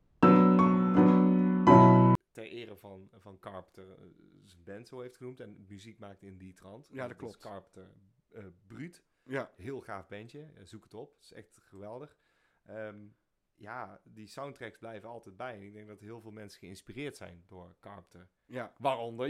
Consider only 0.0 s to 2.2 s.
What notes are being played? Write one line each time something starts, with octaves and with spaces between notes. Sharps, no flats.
F#3 B3 D4 E6
C#6
F#3 B3 D4
B2 F#3 C#4 E4 B5